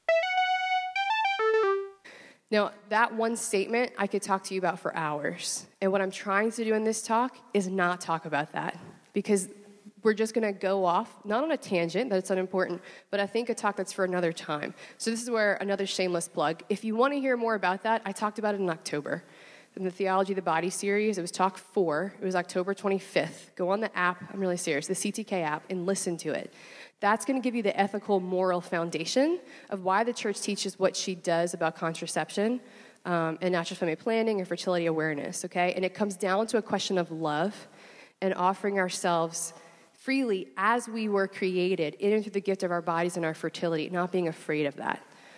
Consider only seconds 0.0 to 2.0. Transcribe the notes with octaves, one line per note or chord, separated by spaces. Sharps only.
E5
F#5
F#5
G5
A5
G5
A4
A4
G4